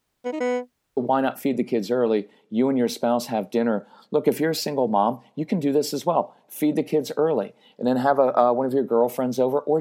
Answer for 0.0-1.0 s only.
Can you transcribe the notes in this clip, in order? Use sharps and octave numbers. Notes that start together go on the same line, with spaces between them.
B3
D#4
B3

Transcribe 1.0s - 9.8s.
why not feed the kids early? You and your spouse have dinner. Look, if you're a single mom, you can do this as well. Feed the kids early and then have a, uh, one of your girlfriends over or